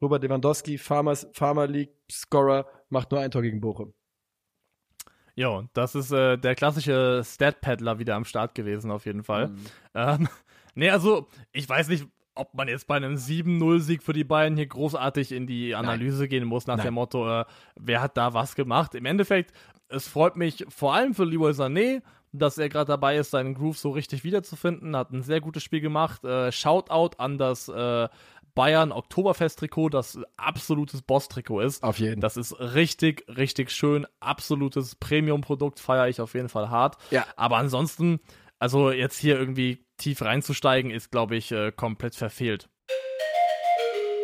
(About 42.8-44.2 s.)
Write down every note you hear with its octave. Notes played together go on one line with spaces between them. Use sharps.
C5
D#5
F5
D#5
F5
A#4
G#4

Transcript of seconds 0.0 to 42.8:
Robert Lewandowski, Farmers, Farmer League Scorer, macht nur ein Tor gegen Bochum. Jo, das ist äh, der klassische Stat-Paddler wieder am Start gewesen, auf jeden Fall. Mhm. Ähm, nee, also, ich weiß nicht, ob man jetzt bei einem 7-0-Sieg für die Bayern hier großartig in die Analyse gehen muss, nach Nein. dem Motto, äh, wer hat da was gemacht. Im Endeffekt, es freut mich vor allem für Leroy Sané, dass er gerade dabei ist, seinen Groove so richtig wiederzufinden, hat ein sehr gutes Spiel gemacht. Äh, Shoutout an das äh, Bayern Oktoberfest-Trikot, das absolutes Boss-Trikot ist. Auf jeden. Das ist richtig, richtig schön. Absolutes Premium-Produkt, feiere ich auf jeden Fall hart. Ja. Aber ansonsten, also jetzt hier irgendwie tief reinzusteigen, ist, glaube ich, äh, komplett verfehlt.